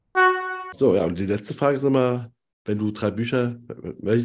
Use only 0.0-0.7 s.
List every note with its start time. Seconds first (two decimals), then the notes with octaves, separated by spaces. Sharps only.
0.16 F#4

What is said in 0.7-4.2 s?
so, ja, und die letzte Frage ist immer, wenn du drei Bücher, welche